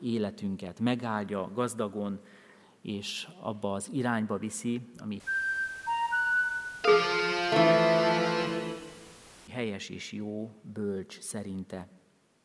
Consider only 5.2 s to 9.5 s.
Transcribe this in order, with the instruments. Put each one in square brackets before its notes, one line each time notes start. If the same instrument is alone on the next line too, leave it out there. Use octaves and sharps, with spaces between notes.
[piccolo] G6
A#5
F#6
[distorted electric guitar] F3 F5 [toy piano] G#4 A4
[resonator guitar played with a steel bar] E3 A3